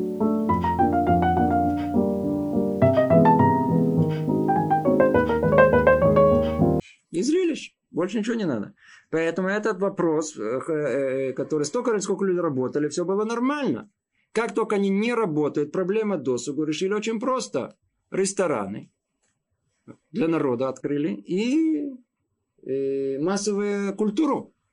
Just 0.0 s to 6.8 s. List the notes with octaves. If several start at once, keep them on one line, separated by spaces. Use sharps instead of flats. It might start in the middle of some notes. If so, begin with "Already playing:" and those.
Already playing: F#3 A3 D4
A3 D4
F2 B5
A#5
D3 F3 A#3 D4 G5
F5
F2 F5
F#5
D3 F3 A#3 D4 F#5
F5
D3
G3 A#3
D3
G3 A#3
C3 E5
D#5
E3 G#3 B3 E5
A5
C3 A#5
E3 G#3 B3
D#3
G#3 C4 D#4 F#4
G5
D#3 G#5
G5
G#3 C4 D#4 F#4 C#5
C5
D#2 B4
A#4
D#3 G#3 B4
C#5
C5
D#2 B4
C5
D#3 G#3 C#5
C#5
D#2
D#3 G3 C4 F4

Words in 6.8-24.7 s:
и зрелищ. Больше ничего не надо. Поэтому этот вопрос, э, э, который столько, сколько люди работали, все было нормально. Как только они не работают, проблема досугу решили очень просто. Рестораны для народа открыли и э, массовую культуру,